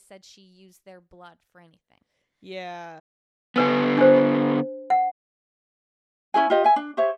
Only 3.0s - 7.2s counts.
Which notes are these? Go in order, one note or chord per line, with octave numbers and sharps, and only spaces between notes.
D3 B3 D4 B4 G#5
D4 C5
F#5
C#4 E4 G#4 G#5
F4 G4 D#5
E5 G#5
D4
G4 C5 C#5 E5